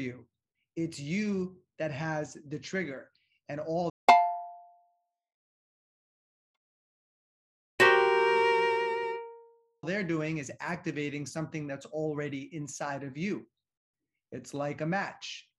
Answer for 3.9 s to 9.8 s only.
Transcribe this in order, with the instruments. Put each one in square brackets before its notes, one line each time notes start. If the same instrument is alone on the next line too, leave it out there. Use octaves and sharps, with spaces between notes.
[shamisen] F5 A5 B5
[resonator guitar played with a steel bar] F#4 G4 C5 [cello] A#4